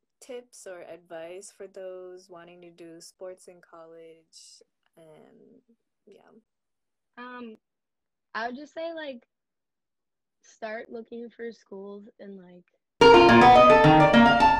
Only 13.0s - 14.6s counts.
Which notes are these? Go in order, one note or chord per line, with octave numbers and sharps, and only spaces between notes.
A#4
F4
A#2
B3
D#5
A4
D#3
D5
A#3
F5
A5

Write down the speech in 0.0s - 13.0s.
tips or advice for those wanting to do sports in college and yeah Um, I would just say like start looking for schools in like